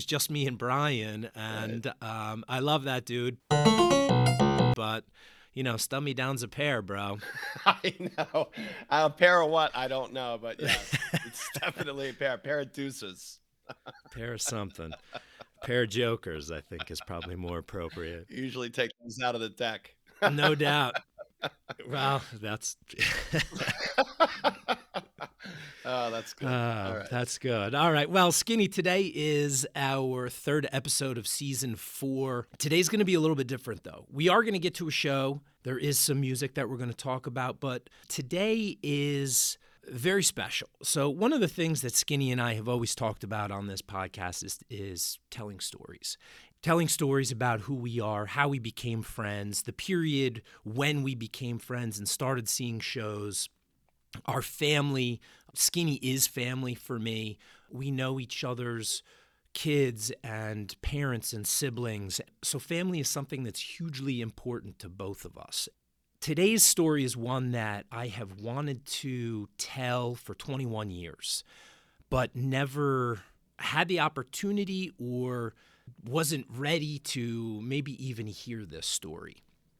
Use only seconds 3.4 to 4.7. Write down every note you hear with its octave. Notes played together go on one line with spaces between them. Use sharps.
D3
A3
F4
C#4
B1
F5
C#2
B1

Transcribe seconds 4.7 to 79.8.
But you know, stub me down's a pair, bro. I know. Uh, a pair of what? I don't know, but yeah, it's definitely a pair. A pair of deuces. Pair of something. Pair of jokers, I think, is probably more appropriate. Usually take those out of the deck. No doubt. Well, that's oh, that's good. Oh, All right. That's good. All right. Well, Skinny, today is our third episode of season four. Today's going to be a little bit different, though. We are going to get to a show. There is some music that we're going to talk about, but today is very special. So, one of the things that Skinny and I have always talked about on this podcast is, is telling stories. Telling stories about who we are, how we became friends, the period when we became friends and started seeing shows, our family. Skinny is family for me. We know each other's kids and parents and siblings. So, family is something that's hugely important to both of us. Today's story is one that I have wanted to tell for 21 years, but never had the opportunity or wasn't ready to maybe even hear this story.